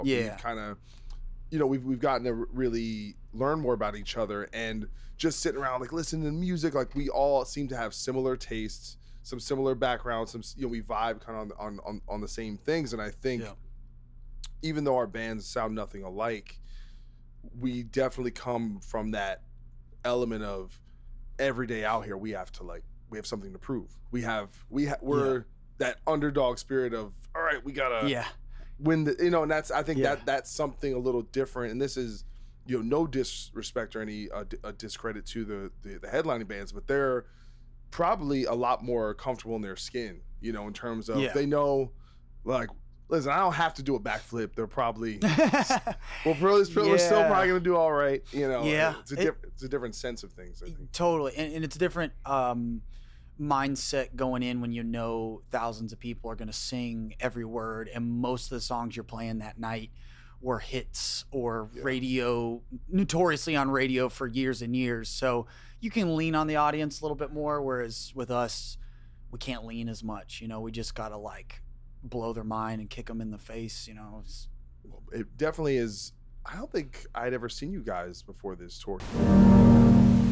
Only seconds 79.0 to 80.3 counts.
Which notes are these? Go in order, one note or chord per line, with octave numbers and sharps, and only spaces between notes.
F#1 D#2 A#2 G3 A#3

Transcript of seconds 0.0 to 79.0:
Yeah. We've kind of, you know, we've we've gotten to really learn more about each other, and just sitting around like listening to music, like we all seem to have similar tastes, some similar backgrounds, some you know, we vibe kind of on on on, on the same things, and I think. Yeah. Even though our bands sound nothing alike, we definitely come from that element of every day out here we have to like we have something to prove. We have we ha- we're Yeah. that underdog spirit of all right, we gotta Yeah. win the you know, and that's I think Yeah. that that's something a little different. And this is you know no disrespect or any uh, d- discredit to the, the the headlining bands, but they're probably a lot more comfortable in their skin. You know, in terms of Yeah. they know like. Listen, I don't have to do a backflip. They're probably well, probably, we're still probably gonna do all right. You know, Yeah. it's a, It- it's a different sense of things. I think. Totally, and, and it's a different um, mindset going in when you know thousands of people are going to sing every word, and most of the songs you're playing that night were hits or radio, notoriously on radio for years and years. So you can lean on the audience a little bit more, whereas with us, we can't lean as much. You know, we just got to like blow their mind and kick them in the face. You know, it's, it definitely is. I don't think I'd ever seen you guys before this tour.